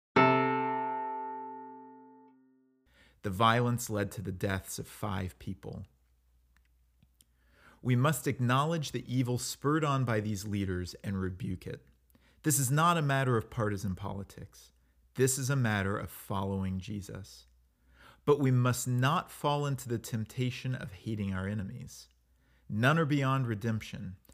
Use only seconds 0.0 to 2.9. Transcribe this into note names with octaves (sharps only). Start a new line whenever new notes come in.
C3 A4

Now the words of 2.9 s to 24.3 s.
The violence led to the deaths of five people. We must acknowledge the evil spurred on by these leaders and rebuke it. This is not a matter of partisan politics. This is a matter of following Jesus. But we must not fall into the temptation of hating our enemies. None are beyond redemption.